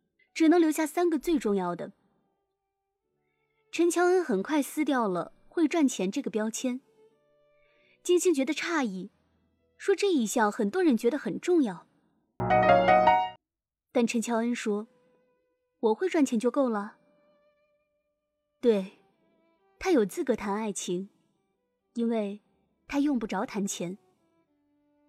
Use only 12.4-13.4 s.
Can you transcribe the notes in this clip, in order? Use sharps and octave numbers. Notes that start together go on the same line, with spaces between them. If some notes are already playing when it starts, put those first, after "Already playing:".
Already playing: B1 A#2 F#3
D#5 F#5
D#5
C#5 F5
D#5 F#5
F#5 A#5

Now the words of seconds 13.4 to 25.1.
但陈乔恩说：“我会赚钱就够了。”对，他有资格谈爱情，因为他用不着谈钱。